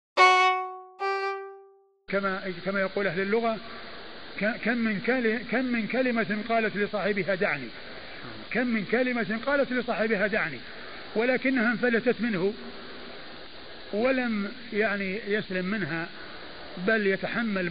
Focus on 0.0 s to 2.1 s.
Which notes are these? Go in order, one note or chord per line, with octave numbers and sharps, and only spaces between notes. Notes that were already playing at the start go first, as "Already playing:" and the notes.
F#4
G4